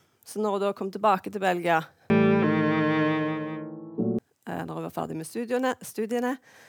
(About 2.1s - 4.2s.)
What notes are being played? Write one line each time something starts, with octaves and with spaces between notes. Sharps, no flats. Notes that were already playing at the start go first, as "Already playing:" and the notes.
Already playing: A2 E3 G3 A3
D#3
A#2 F#3 A3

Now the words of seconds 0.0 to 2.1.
Så når hun da kom tilbake til Belgia,